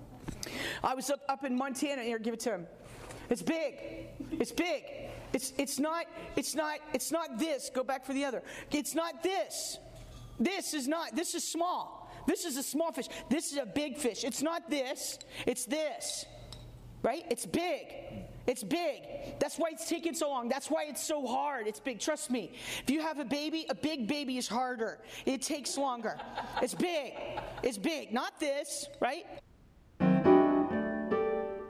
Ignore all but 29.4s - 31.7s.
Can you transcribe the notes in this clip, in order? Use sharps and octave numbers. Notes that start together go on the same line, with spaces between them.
D#3 F#3 C4 E4
G#3 D4 E4 F#4 G4 D#5
A3 D5
G4 A4 D5